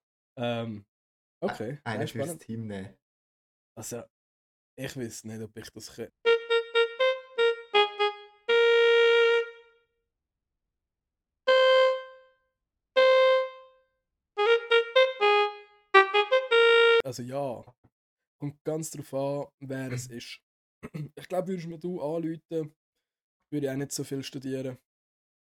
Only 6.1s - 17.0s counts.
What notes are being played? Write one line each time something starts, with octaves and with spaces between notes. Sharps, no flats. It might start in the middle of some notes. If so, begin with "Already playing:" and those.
A#4
A#4
A#4
C5
A#4
G#4
G#4
A#4
C5
C5
G#4
A#4
A#4
C5
G#4
G4
G#4
C5
A#4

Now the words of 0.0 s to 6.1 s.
Ähm, okay. Einer ja, fürs Team nehmen. Also, ich weiß nicht, ob ich das kann.